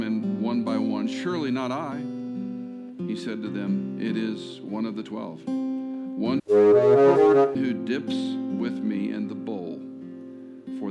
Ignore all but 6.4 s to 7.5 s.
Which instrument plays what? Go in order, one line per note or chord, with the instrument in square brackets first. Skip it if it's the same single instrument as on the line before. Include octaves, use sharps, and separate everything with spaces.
[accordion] G#2 [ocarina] G#4
[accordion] B2
[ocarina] G#4
[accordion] C#3
F3
[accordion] D#3 [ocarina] G#4
[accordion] C#3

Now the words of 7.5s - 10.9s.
who dips with me in the bowl. For